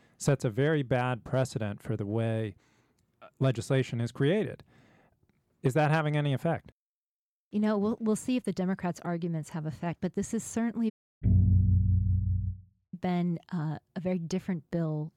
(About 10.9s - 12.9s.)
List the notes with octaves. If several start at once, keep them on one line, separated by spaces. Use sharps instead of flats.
F1 A#1 F#2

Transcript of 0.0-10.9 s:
sets a very bad precedent for the way uh, legislation is created. Is that having any effect? You know, we'll we'll see if the Democrats' arguments have effect, but this has certainly